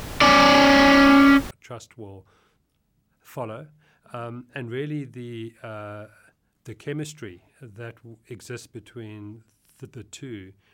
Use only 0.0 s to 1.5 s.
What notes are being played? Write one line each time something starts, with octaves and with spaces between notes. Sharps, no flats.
C#4 D5